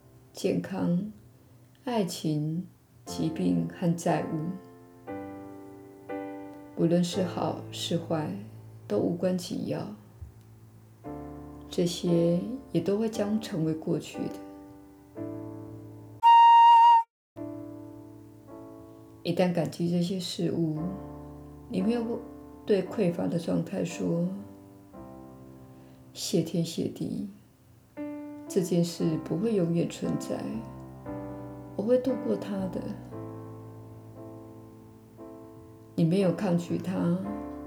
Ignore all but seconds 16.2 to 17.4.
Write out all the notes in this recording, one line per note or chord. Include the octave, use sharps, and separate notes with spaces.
A#5